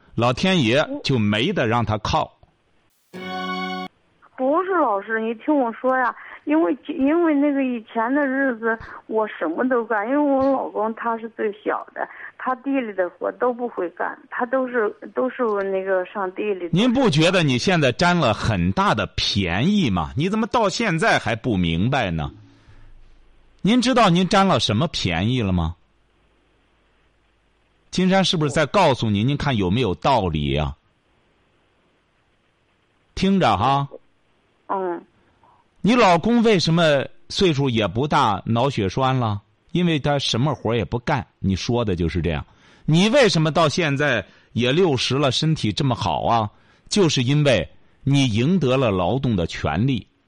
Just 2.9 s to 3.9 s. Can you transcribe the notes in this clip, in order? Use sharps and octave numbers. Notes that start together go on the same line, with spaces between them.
F#2 F#3 F#5 C#6